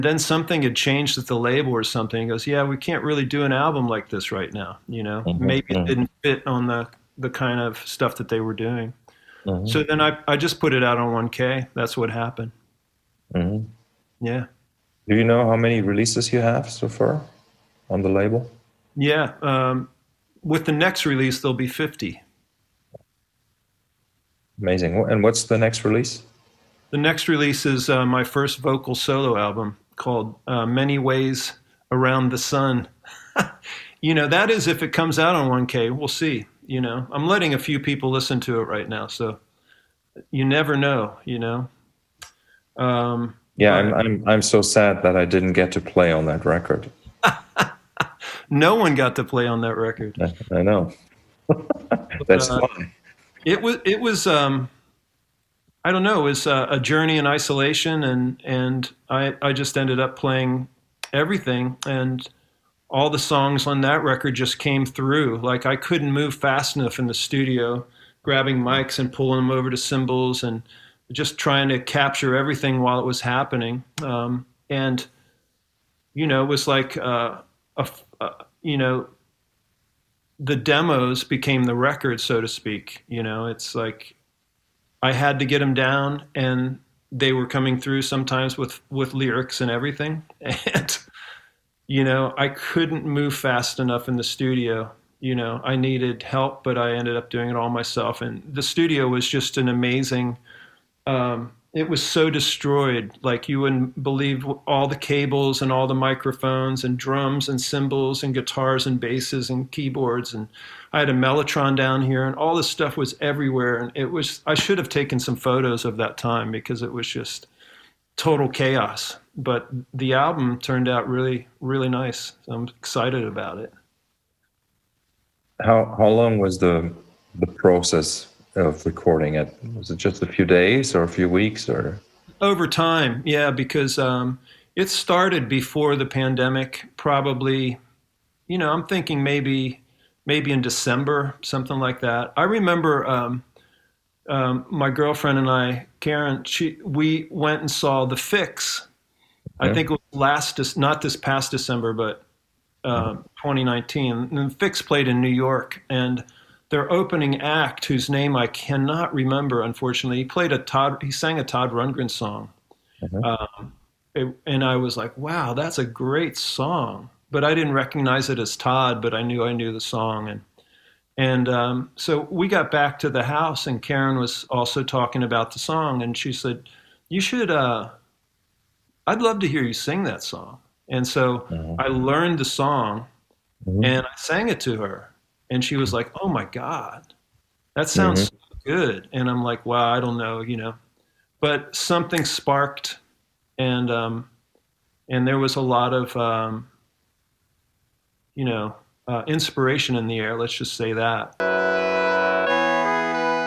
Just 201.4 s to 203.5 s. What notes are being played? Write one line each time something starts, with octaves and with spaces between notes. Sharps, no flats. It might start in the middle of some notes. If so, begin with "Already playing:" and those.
Already playing: F#2 F#3 E4 B4
E3 B3 E4 C#5
G#4
B4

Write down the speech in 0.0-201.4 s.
then something had changed at the label or something. He goes, "Yeah, we can't really do an album like this right now. You know, mm-hmm. maybe it didn't fit on the the kind of stuff that they were doing." Mm-hmm. So then I I just put it out on 1K. That's what happened. Mm-hmm. Yeah. Do you know how many releases you have so far on the label? Yeah. Um, with the next release, there'll be 50. Amazing. And what's the next release? The next release is uh, my first vocal solo album called uh, Many Ways Around the Sun. you know, that is if it comes out on 1K. We'll see. You know, I'm letting a few people listen to it right now. So you never know, you know. Um, yeah, I'm, I'm, I'm so sad that I didn't get to play on that record. no one got to play on that record. I, I know. That's uh, why. It was, it was, um, I don't know, it was a, a journey in isolation, and and I I just ended up playing everything, and all the songs on that record just came through. Like I couldn't move fast enough in the studio, grabbing mics and pulling them over to cymbals, and just trying to capture everything while it was happening. Um, and you know, it was like uh, a, a you know the demos became the record, so to speak. You know, it's like I had to get them down, and they were coming through sometimes with with lyrics and everything. And you know, I couldn't move fast enough in the studio. You know, I needed help, but I ended up doing it all myself. And the studio was just an amazing um, it was so destroyed. Like you wouldn't believe all the cables and all the microphones and drums and cymbals and guitars and basses and keyboards. And I had a Mellotron down here and all this stuff was everywhere. And it was, I should have taken some photos of that time because it was just total chaos. But the album turned out really, really nice. So I'm excited about it. How, how long was the, the process of recording it? Was it just a few days or a few weeks or? Over time, yeah, because um, it started before the pandemic. Probably, you know, I'm thinking maybe maybe in December, something like that. I remember um, um, my girlfriend and I, Karen, she we went and saw the Fixx. I think it was last, not this past December, but uh, 2019. And the Fixx played in New York, and their opening act, whose name I cannot remember, unfortunately, he played a Todd, he sang a Todd Rundgren song. Mm-hmm. Um, it, and I was like, wow, that's a great song. But I didn't recognize it as Todd, but I knew I knew the song. And, and um, so we got back to the house, and Karen was also talking about the song. And she said, You should, uh, I'd love to hear you sing that song. And so mm-hmm. I learned the song mm-hmm. and I sang it to her and she was like, "Oh my god, that sounds mm-hmm. so good." And I'm like, "Wow, I don't know, you know." But something sparked, and um, and there was a lot of um, you know uh, inspiration in the air. Let's just say that,